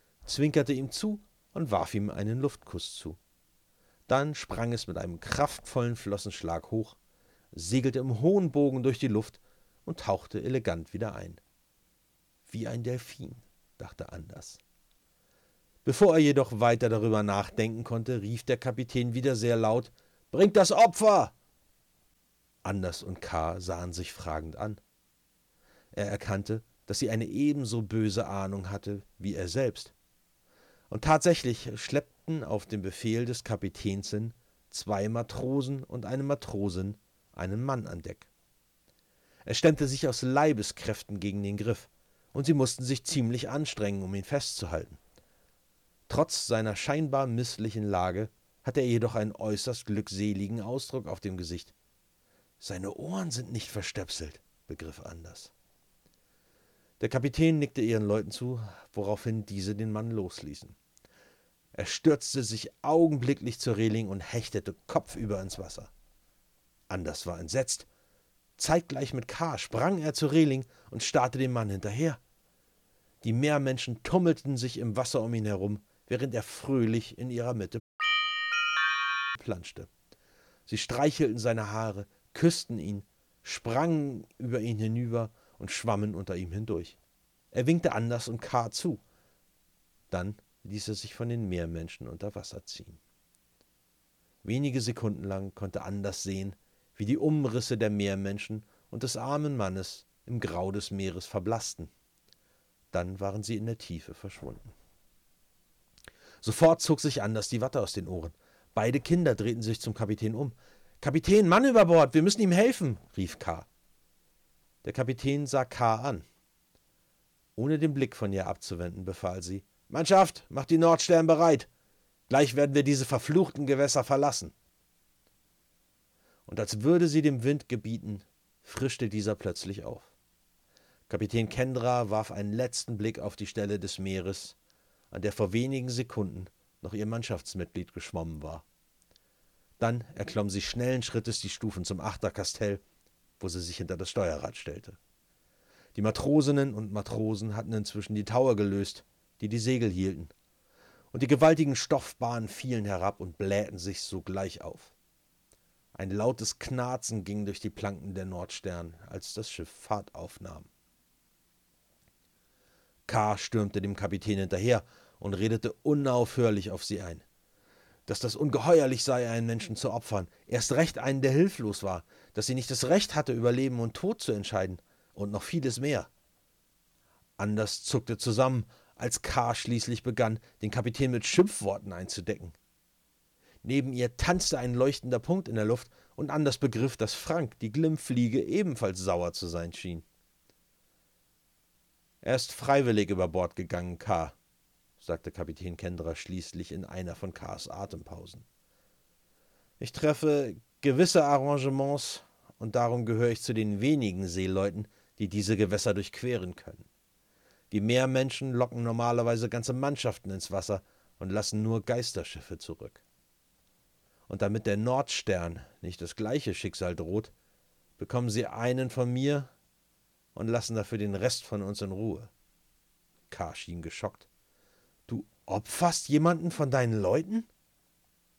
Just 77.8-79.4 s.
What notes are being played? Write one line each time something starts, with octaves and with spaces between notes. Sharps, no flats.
D#6 A#6 D7 F#7 G7
F6 D#7 F#7
C#6 G6 A6